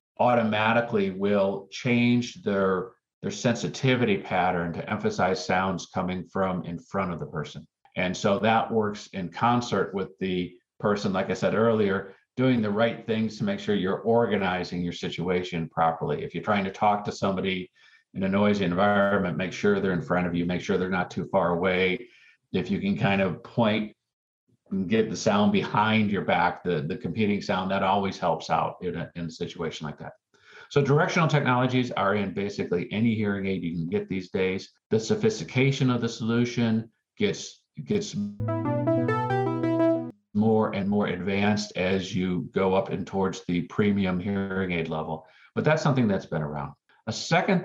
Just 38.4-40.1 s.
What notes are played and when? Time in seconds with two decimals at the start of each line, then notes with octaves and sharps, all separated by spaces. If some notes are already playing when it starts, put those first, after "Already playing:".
Already playing: A2 B3
38.48 E4
38.65 B2 D4
38.87 E4
38.97 B3
39.08 A4
39.30 B2 G4
39.46 E4
39.63 B2 E4
39.79 E4
39.95 B3